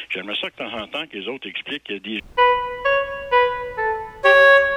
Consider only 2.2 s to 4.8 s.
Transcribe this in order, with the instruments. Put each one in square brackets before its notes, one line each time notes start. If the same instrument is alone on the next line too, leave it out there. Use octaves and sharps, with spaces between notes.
[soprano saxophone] B4
C#5
B4
A4
[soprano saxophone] G4 [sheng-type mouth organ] C#5